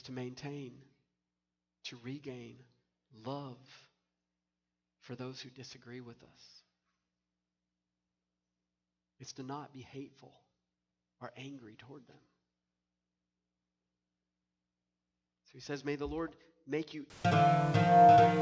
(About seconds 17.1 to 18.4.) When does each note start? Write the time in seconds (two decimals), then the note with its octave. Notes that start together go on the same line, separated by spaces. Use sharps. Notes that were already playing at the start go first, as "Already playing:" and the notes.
17.25 F3
17.31 D3 E3
17.74 D#3 F3
18.09 E3
18.18 D#3 F3